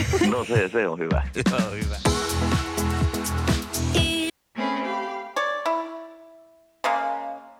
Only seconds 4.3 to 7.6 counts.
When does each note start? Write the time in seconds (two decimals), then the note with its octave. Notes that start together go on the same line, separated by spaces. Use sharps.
4.54 A3 C4 C#4 G#4 B4
4.84 G4 F5 B5
5.36 C#5 D5
5.66 E4
6.84 C#3 G#3 A#3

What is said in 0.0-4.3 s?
No se, se on hyvä. Se on hyvä.